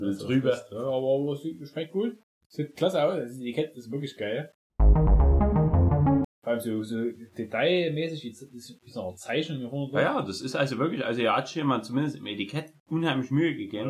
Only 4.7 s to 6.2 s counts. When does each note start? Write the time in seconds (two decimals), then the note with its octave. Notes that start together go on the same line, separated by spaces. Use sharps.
4.80 G#1
4.95 D#3
5.07 G1
5.19 C#2
5.41 G#3
5.56 D#3
5.73 F2
5.91 D3
6.06 C#4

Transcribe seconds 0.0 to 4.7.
Das drüber. Ja, aber, aber es sieht- schmeckt gut. Sieht klasse aus, das Etikett ist wirklich geil.